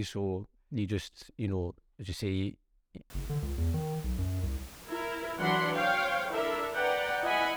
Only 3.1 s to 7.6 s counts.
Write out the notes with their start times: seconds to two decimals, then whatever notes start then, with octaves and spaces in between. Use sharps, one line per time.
3.14 F#1
3.29 D3
3.42 C#2
3.58 E2
3.74 D#3
4.04 B1
4.18 F#2
4.43 C2
4.90 E4 A#4
5.39 E3 F#3 D4 F#5 B5 C6
5.75 C5 C#5 F5 G5
6.30 D4 E4 A4 A#4 E5
6.73 B4 D5 F#5 G5 A#5
7.22 E4 D#5 F#5 G#5 B5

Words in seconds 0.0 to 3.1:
So you just you know as you say